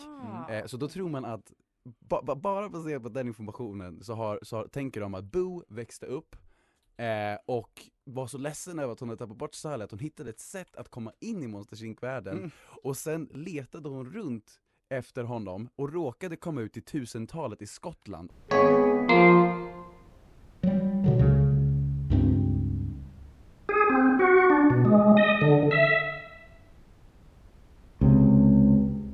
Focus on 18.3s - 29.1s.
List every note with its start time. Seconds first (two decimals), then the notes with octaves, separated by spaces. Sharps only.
18.51 G#1 B3 G#4 C#5
19.09 F3 A#3 F4 C6
20.63 F#3 G3
21.04 B2 D3 F#3
21.19 C#2 C#3
22.10 C#2 G2 A3 C4
23.69 G#4
23.90 C4
24.19 F#4
24.50 D4
24.70 B2
24.85 G#3
25.17 D#5
25.41 D3
25.71 E5
28.01 C#2 C3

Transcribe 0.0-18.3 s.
Jaha. Eh, så då tror man att, ba, ba, bara baserat på den informationen så, har, så har, tänker de att Boo växte upp eh, och var så ledsen över att hon hade tappat bort Sally att hon hittade ett sätt att komma in i Monsters Inc-världen Mm. och sen letade hon runt efter honom och råkade komma ut i tusentalet i Skottland